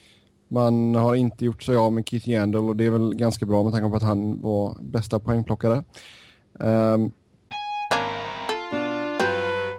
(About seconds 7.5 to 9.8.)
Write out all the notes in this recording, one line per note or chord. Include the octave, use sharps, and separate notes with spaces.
G#5
G#1 A#3 C#4 D4 E4 A#4
F4 A4
B2 D4
G2 F#3 C4 B4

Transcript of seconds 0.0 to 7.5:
man har inte gjort sig av med Keith Yandel och det är väl ganska bra med tanke på att han var bästa poängplockare. Um,